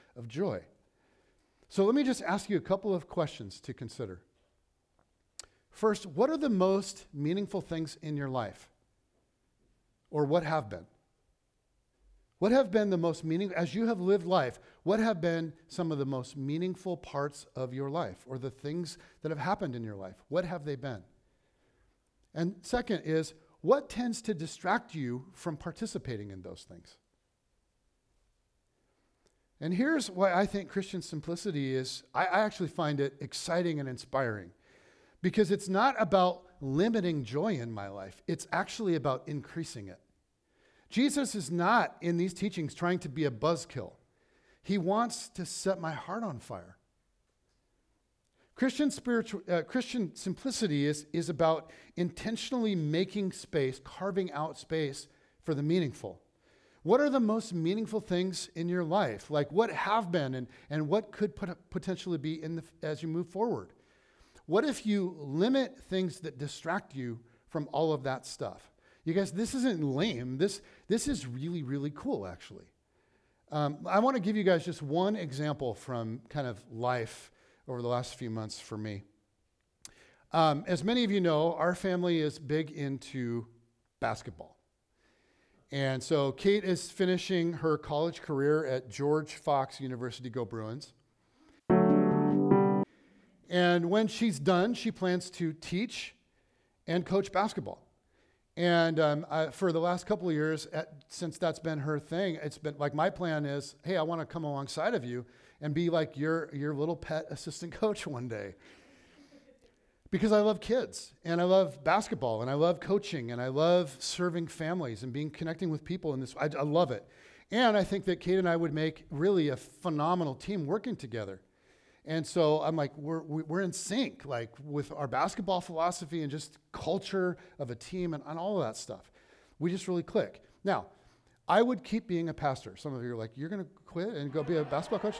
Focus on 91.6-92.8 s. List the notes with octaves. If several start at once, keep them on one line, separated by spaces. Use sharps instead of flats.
D3 F#3 A3
G3 B3 D4
D3
G3 B3 D4
C3 G3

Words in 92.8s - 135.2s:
And when she's done, she plans to teach and coach basketball. And um, I, for the last couple of years, at, since that's been her thing, it's been like my plan is, hey, I want to come alongside of you and be like your your little pet assistant coach one day. Because I love kids and I love basketball and I love coaching and I love serving families and being connecting with people in this. I, I love it. And I think that Kate and I would make really a phenomenal team working together. And so I'm like, we're, we're in sync, like with our basketball philosophy and just culture of a team and, and all of that stuff. We just really click. Now, I would keep being a pastor. Some of you are like, you're going to quit and go be a basketball coach?